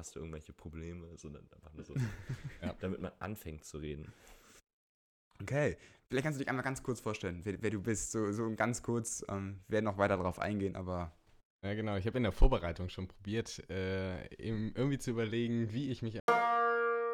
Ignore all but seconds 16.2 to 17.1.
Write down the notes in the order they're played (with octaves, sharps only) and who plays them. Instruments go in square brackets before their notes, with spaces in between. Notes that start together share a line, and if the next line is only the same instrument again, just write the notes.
[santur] A#3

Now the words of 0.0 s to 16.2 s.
hast du irgendwelche Probleme, sondern einfach nur so, Ja. damit man anfängt zu reden. Okay, vielleicht kannst du dich einmal ganz kurz vorstellen, wer, wer du bist. So, so ganz kurz. Ähm, wir werden noch weiter darauf eingehen, aber Ja, genau. Ich habe in der Vorbereitung schon probiert, äh, eben irgendwie zu überlegen, wie ich mich